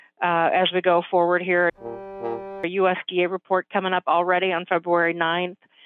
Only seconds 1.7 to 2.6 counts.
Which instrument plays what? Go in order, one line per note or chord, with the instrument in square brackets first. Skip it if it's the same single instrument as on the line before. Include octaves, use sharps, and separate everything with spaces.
[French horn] A#2 [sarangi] G3
[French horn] A#2